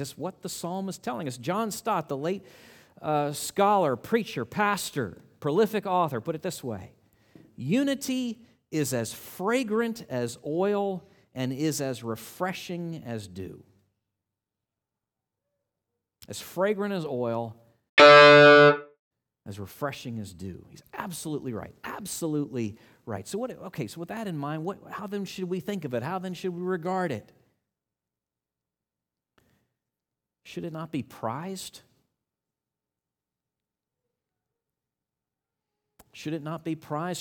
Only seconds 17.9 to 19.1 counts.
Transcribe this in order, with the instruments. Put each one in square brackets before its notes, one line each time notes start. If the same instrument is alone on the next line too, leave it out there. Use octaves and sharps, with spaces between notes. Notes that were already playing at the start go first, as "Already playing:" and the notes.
[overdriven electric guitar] A4 D5